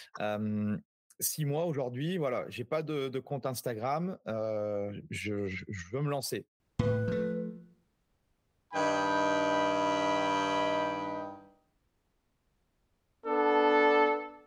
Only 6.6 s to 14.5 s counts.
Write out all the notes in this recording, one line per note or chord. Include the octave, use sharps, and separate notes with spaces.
A2 B4
F3 A3
G2 D#3 D#4 G5 B5
B3 D4 A4